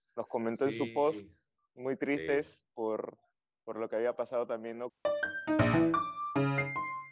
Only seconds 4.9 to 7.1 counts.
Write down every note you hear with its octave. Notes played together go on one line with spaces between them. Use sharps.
D5
G6
D#4
A#1
E3
D6
C#3
C7
C6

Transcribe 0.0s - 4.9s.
nos comentó en su post, muy tristes por, por lo que había pasado también, ¿no?